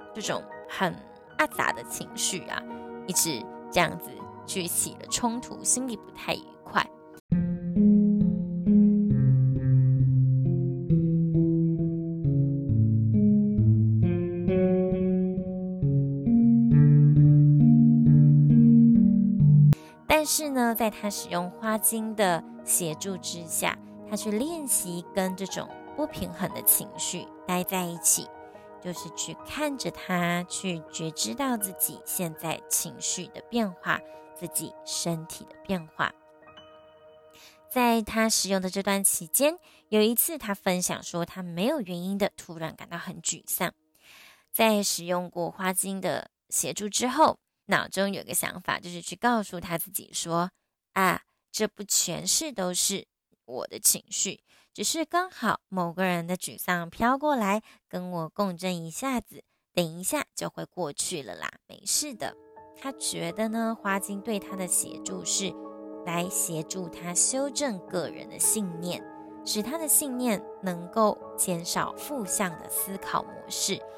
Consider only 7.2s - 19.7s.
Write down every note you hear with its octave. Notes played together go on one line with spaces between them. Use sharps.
F3
G#3
F3
G#3
C3
C3
C3
F3
E3
E3
E3
C#3
A2
G#3
A2
F3
F#3
F#3
F#3
C#3
A#3
D3
D3
A#3
D3
A#3
G3
D3